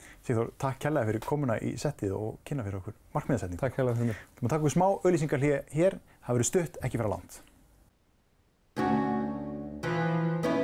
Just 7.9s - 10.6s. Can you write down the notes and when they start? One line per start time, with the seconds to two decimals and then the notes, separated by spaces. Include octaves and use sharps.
8.76 D2 C#4 F#4
9.83 E3 F3
10.43 B3 C#4 E4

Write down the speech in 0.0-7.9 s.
Sigþór, takk kærlega fyrir komuna í settið og kynna fyrir okkur markmiðasetning. Takk hérlega fyrir mig. Þú maður taka okkur smá auðlýsingar hér, hér, það verður stutt, ekki vera langt.